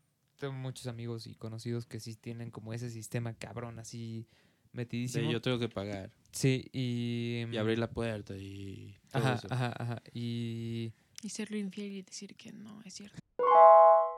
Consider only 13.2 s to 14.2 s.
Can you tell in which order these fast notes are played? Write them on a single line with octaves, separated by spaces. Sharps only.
B4 C#6 C6 G#5 E5